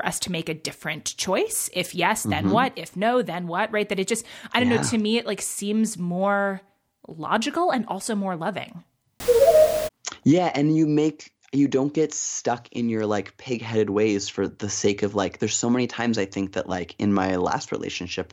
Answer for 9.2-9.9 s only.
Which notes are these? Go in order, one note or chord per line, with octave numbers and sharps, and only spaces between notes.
B4
A#4
C#5
E5
D#5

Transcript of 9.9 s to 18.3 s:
Yeah, and you make you don't get stuck in your like pig-headed ways for the sake of like there's so many times I think that like in my last relationship